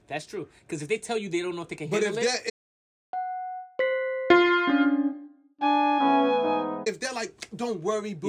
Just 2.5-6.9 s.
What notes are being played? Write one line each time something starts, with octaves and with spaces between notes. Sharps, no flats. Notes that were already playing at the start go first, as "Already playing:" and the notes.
F#5
C5 B6 C7
F4 C6 C7
C#4 D4
D4 G5 G#5
E3 A3 B3 C#4
G#2 D#4